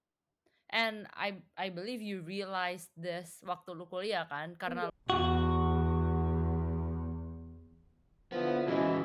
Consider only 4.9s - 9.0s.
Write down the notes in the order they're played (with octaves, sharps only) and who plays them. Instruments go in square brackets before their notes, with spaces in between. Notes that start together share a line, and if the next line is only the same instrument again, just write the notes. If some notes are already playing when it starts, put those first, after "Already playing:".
[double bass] E2 [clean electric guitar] F#4
[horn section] D3 F3 E4 [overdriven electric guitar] B3
[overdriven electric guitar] C#3 E3 [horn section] G#3 E4 [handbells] F#4 D#5